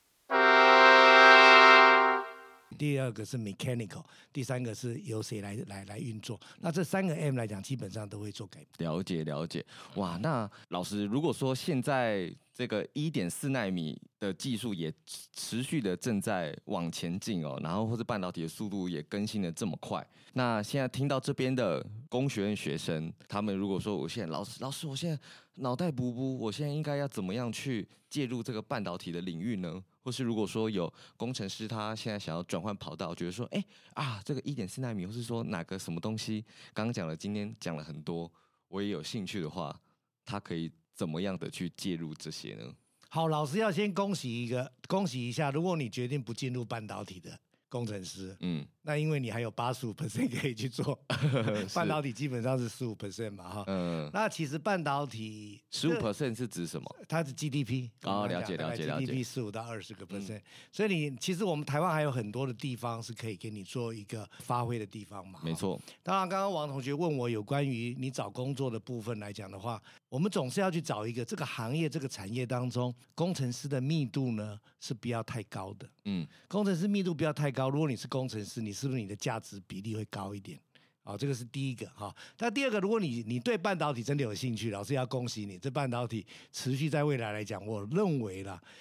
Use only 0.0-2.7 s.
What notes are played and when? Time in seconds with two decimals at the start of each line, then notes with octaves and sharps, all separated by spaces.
0.32 C4 F#4 G4 A#4 C5 E5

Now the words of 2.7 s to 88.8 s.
嗯、第二个是 mechanical，第三个是由谁来来来运作。那这三个 M 来讲，基本上都会做改变。了解了解，哇，那老师如果说现在。这个一点四纳米的技术也持续的正在往前进哦，然后或者半导体的速度也更新的这么快。那现在听到这边的工学院学生，他们如果说我现在老师老师，我现在脑袋补补，我现在应该要怎么样去介入这个半导体的领域呢？或是如果说有工程师他现在想要转换跑道，觉得说，哎啊，这个一点四纳米，或是说哪个什么东西，刚刚讲了，今天讲了很多，我也有兴趣的话，他可以。怎么样的去介入这些呢？好，老师要先恭喜一个，恭喜一下。如果你决定不进入半导体的工程师，嗯。那因为你还有八十五 percent 可以去做，半导体基本上是十五 percent 嘛，哈。嗯。那其实半导体十五 percent 是指什么？它是 GDP。哦，了解了解了解。GDP 十五到二十个 percent，所以你其实我们台湾还有很多的地方是可以给你做一个发挥的地方嘛。没错。当然，刚刚王同学问我有关于你找工作的部分来讲的话，我们总是要去找一个这个行业这个产业当中工程师的密度呢是不要太高的。嗯。工程师密度不要太高，高如果你是工程师，你。是不是你的价值比例会高一点？啊、这个是第一个哈。那第二个，如果你你对半导体真的有兴趣，老师要恭喜你，这半导体持续在未来来讲，我认为啦，